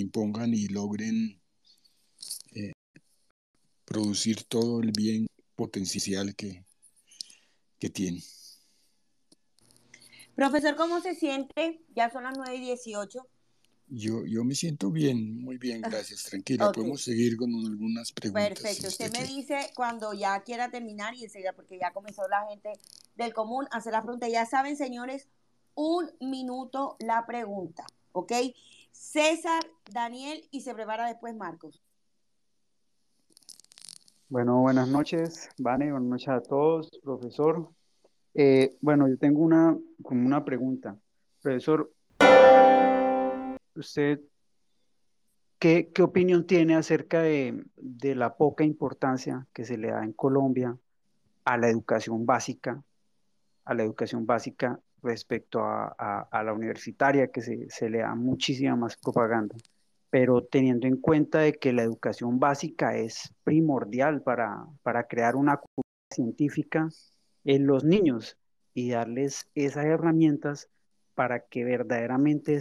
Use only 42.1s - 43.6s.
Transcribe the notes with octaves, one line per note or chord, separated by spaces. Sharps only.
G3 C4 D4 G4 B4 E5 G5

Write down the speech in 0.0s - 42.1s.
impongan y logren producir todo el bien potencial que, que tiene. Profesor, ¿cómo se siente? Ya son las 9 y 18. Yo, yo me siento bien, muy bien, gracias, tranquila. Podemos seguir con algunas preguntas. Perfecto, usted, me dice cuando ya quiera terminar y enseguida, porque ya comenzó la gente del común a hacer la pregunta. Ya saben, señores, un minuto la pregunta, ¿ok? César, Daniel y se prepara después Marcos. Bueno, buenas noches, Vane, buenas noches a todos, profesor. Eh, bueno, yo tengo una, como una pregunta. Profesor,